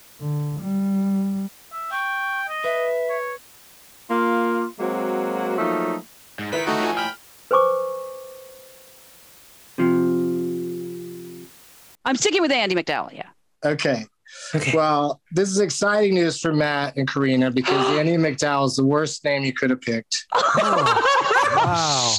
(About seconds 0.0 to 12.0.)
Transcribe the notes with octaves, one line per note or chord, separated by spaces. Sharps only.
D3
G3
E5
G5 C#6
D#5
B4 E5
C#5
A#3 F4
F#3 G#3 A#3 C4 F#4
F3 F#3 A3 A#3 D#4
G#2
D#3 E4 B4 B6
A3 D#4 F#4
A2 F4 G#5
G5 B5 F6
B4 C5 G#5 C#6 D6
C3 F3